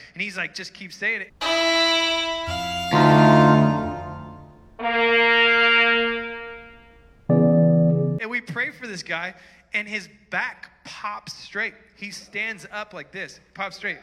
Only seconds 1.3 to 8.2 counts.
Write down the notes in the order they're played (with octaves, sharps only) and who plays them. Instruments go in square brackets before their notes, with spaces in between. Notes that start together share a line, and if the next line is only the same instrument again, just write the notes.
[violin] E4
[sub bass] F2 [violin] F5
[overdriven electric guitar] D2 [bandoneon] D#4 F4
[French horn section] A#3
[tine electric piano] C#3 E3 B3 G#4 D5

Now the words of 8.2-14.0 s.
And we pray for this guy, and his back pops straight. He stands up like this, pops straight.